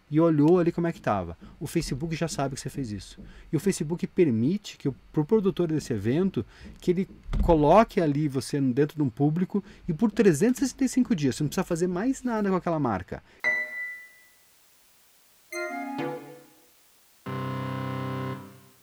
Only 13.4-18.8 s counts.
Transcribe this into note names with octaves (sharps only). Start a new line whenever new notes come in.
B6
F4 D#5 C7
B3 C#4 F5
G#5
D3 D#4 F4 B4
G2 C3